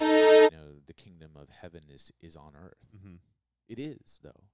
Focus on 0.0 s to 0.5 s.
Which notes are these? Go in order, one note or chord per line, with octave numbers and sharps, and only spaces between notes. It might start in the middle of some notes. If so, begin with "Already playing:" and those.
Already playing: D#4 A4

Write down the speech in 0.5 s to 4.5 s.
know, the kingdom of heaven is is on earth. Mm-hmm. It is though.